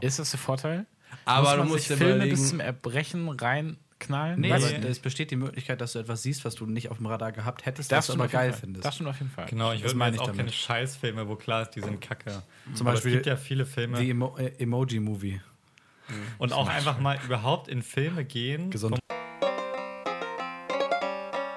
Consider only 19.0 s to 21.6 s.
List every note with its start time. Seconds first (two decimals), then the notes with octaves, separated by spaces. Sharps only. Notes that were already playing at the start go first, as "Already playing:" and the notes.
19.10 E3 A#3
19.42 G3 C4 C#5
19.58 C5
19.74 G3 C4
20.06 F3 C4 G#4
20.21 A#4
20.38 F3 C4
20.70 G3 C#4 C5
20.80 C#5
20.91 F5
21.01 G3 C#4
21.33 G3 A#3 C#4